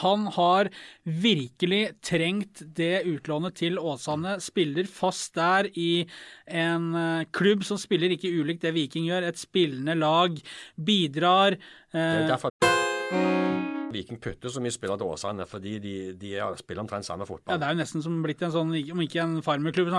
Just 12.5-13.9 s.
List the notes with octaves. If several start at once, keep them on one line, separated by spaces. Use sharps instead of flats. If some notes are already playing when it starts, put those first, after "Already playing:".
F4 G#4 B4 C5
F#3 C#4 D#4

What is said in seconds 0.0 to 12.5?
han har virkelig trengt det utlånet til Åsane. Spiller fast der i en eh, klubb som spiller ikke ulikt det Viking gjør. Et spillende lag. Bidrar. Det er eh, derfor